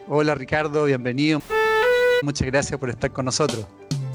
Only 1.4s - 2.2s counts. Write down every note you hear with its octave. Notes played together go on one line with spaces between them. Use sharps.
A4
B4